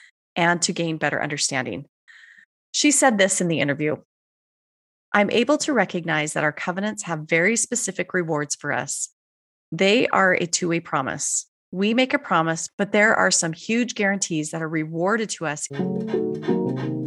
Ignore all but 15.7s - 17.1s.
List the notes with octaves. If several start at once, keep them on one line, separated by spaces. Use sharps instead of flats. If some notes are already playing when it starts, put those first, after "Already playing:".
Already playing: C#3
F#3 A3
A3
D#4 F#4 A4
D#3
F#3 A#3 D#4 F#4
C3
D#3 A#3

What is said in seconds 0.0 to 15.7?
and to gain better understanding. She said this in the interview I'm able to recognize that our covenants have very specific rewards for us. They are a two way promise. We make a promise, but there are some huge guarantees that are rewarded to us